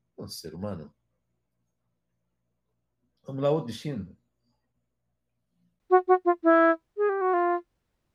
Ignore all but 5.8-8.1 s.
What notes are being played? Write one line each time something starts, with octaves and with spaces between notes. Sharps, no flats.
F#4
F#4
F4
E4
G#4
G4
F#4
F4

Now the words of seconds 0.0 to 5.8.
um ser humano. Vamos lá, outro destino.